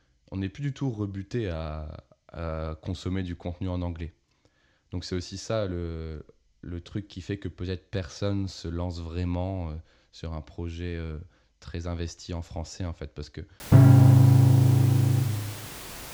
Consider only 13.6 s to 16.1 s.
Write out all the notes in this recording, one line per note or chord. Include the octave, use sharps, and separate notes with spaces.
G#2 C3 C#4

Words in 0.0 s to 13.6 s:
on n'est plus du tout rebuté à, consommer du contenu en anglais. Donc c'est aussi ça le, le, truc qui fait que peut-être personne se lance vraiment euh, sur un projet euh, très investi en français en fait, parce que